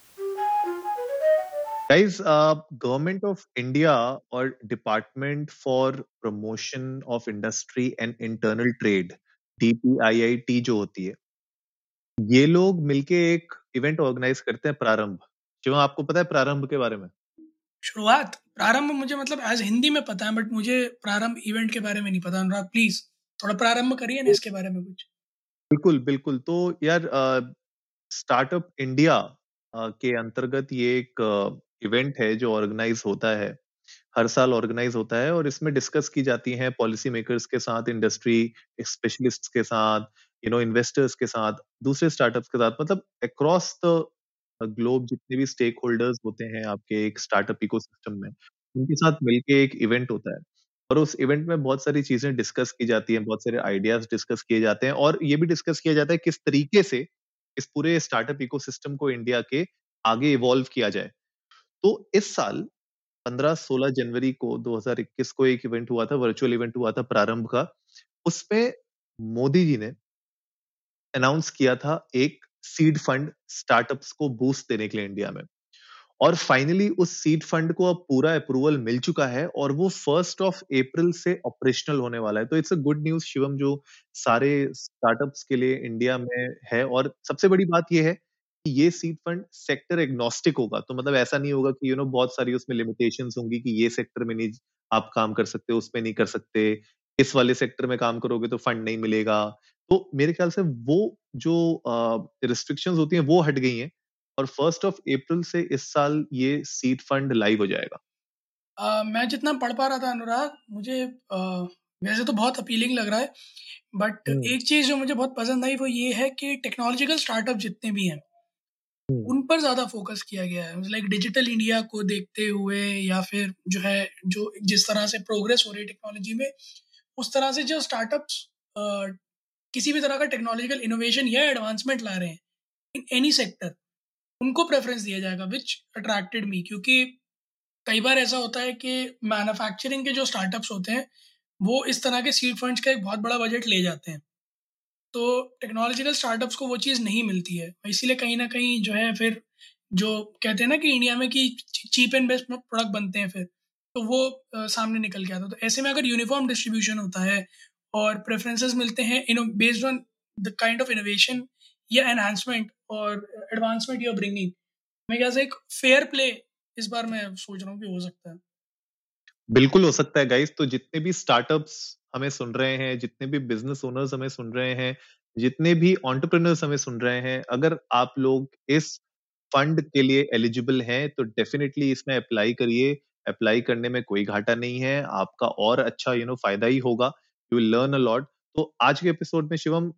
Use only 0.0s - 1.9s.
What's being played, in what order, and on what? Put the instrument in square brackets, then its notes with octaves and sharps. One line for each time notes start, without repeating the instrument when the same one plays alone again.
[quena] G4
G#5
F4
G#5
B4
C#5
D#5
F#5
D5
A5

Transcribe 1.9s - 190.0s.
Guys government of India और department for promotion of industry and internal trade DPIIT जो होती है ये लोग मिलके एक इवेंट ऑर्गेनाइज करते हैं प्रारंभ। शिवम आपको पता है प्रारंभ के बारे में? शुरुआत प्रारंभ मुझे मतलब एज हिंदी में पता है बट मुझे प्रारंभ इवेंट के बारे में नहीं पता। अनुराग प्लीज़ थोड़ा प्रारंभ करिए ना इसके बारे में कुछ। बिल्कुल बिल्कुल। तो यार स्टार्टअप इंडिया के अंतर्गत ये एक इवेंट है जो ऑर्गेनाइज होता है, हर साल ऑर्गेनाइज होता है और इसमें डिस्कस की जाती है पॉलिसी मेकर्स के साथ इंडस्ट्री स्पेशलिस्ट के साथ यू नो इन्वेस्टर्स के साथ, दूसरे स्टार्टअप्स के साथ मतलब अक्रॉस द ग्लोब जितने भी स्टेक होल्डर्स होते हैं आपके एक स्टार्टअप इकोसिस्टम में, उनके साथ मिलके एक इवेंट होता है। और उस इवेंट में बहुत सारी चीज़ें डिस्कस की जाती हैं, बहुत सारे आइडियाज़ डिस्कस किए जाते हैं और ये भी डिस्कस किया जाता है किस तरीके से इस पूरे स्टार्टअप इकोसिस्टम को इंडिया के आगे इवॉल्व किया जाए। तो इस साल 15-16 जनवरी को 2021 को एक इवेंट हुआ था वर्चुअल इवेंट हुआ था प्रारंभ का। उसमें मोदी जी ने अनाउंस किया था एक सीड फंड स्टार्टअप्स को बूस्ट देने के लिए इंडिया में। और फाइनली उस सीड फंड को अब पूरा अप्रूवल मिल चुका है और वो फ़र्स्ट ऑफ़ अप्रैल से ऑपरेशनल होने वाला है। तो it's a good news Shivam, जो सारे स्टार्टअप्स के लिए इंडिया में है। और सबसे बड़ी बात ये है ये सीड फंड सेक्टर एग्नोस्टिक होगा। तो मतलब ऐसा नहीं होगा कि यू you नो know, बहुत सारी उसमें लिमिटेशन होंगी कि ये सेक्टर में नहीं आप काम कर सकते उसमें नहीं कर सकते। इस वाले सेक्टर में काम करोगे तो फंड नहीं मिलेगा। तो मेरे ख्याल से वो जो रिस्ट्रिक्शंस होती हैं वो हट गई हैं और फ़र्स्ट ऑफ़ अप्रैल से इस साल ये सीट फंड लाइव हो जाएगा। uh, मैं जितना पढ़ पा रहा था अनुराग मुझे uh, वैसे तो बहुत अपीलिंग लग रहा है। बट एक चीज़ जो मुझे बहुत पसंद आई वो ये है कि टेक्नोलॉजिकल स्टार्टअप जितने भी हैं उन पर ज़्यादा फोकस किया गया है। लाइक डिजिटल इंडिया को देखते हुए या फिर जो है, जो जिस तरह से प्रोग्रेस हो रही है टेक्नोलॉजी में, उस तरह से जो स्टार्टअप्स किसी भी तरह का टेक्नोलॉजिकल इनोवेशन या एडवांसमेंट ला रहे हैं इन एनी सेक्टर उनको प्रेफरेंस दिया जाएगा विच अट्रैक्टेड मी क्योंकि कई बार ऐसा होता है कि मैन्युफैक्चरिंग के जो स्टार्टअप्स होते हैं, वो इस तरह के सीड फंड्स का एक बहुत बड़ा बजट ले जाते हैं। तो टेक्नोलॉजिकल स्टार्टअप्स को वो चीज़ नहीं मिलती है। इसीलिए कहीं ना कहीं जो है फिर जो कहते हैं ना कि इंडिया में कि चीप एंड बेस्ट प्रोडक्ट बनते हैं फिर तो वो आ, सामने निकल के आता तो ऐसे में अगर यूनिफॉर्म डिस्ट्रीब्यूशन होता है और प्रेफरेंसेस मिलते हैं in based on the kind of innovation या एनहांसमेंट और एडवांसमेंट यू आर ब्रिंगिंग मैं क्या एक फेयर प्ले इस बार मैं सोच रहा हूँ कि हो सकता है। बिल्कुल हो सकता है गाइस तो जितने भी स्टार्टअप्स हमें सुन रहे हैं, जितने भी बिज़नेस ओनर्स हमें सुन रहे हैं, जितने भी ऑन्टरप्रिनर्स हमें सुन रहे हैं, अगर आप लोग इस फंड के लिए एलिजिबल हैं तो डेफिनेटली इसमें अप्लाई करिए। अप्लाई करने में कोई घाटा नहीं है। आपका और अच्छा यू नो फ़ायदा ही होगा। You will learn a lot तो आज के एपिसोड में Shivam